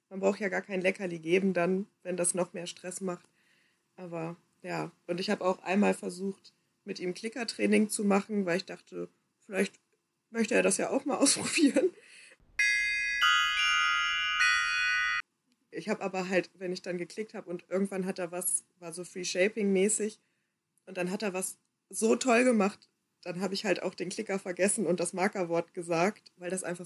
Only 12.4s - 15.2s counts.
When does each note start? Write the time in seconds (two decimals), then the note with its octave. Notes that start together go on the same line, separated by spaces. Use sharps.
12.59 G#6 B6 C7 D#7
13.22 D#6 F6 F#6 F7 F#7
13.57 D7 F7
14.40 F#6 A#6 B6 D#7